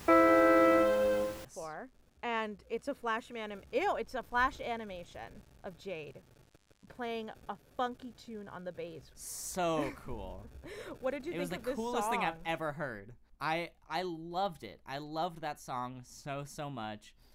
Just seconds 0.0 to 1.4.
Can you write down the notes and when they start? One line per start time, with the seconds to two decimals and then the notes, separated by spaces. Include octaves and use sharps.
0.08 G#2 E4 C5